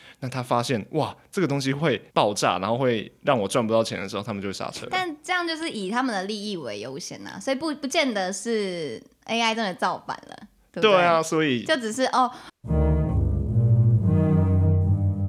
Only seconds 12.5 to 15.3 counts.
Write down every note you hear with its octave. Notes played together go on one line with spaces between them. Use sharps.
D2 D#3
G1 C#2
G#1 A#2
F#2 D#3
G2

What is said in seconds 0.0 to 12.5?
那他发现哇，这个东西会爆炸，然后会让我赚不到钱的时候，他们就会刹车。但这样就是以他们的利益为优先呐，所以不不见得是 AI 真的造反了。对啊，所以就只是哦，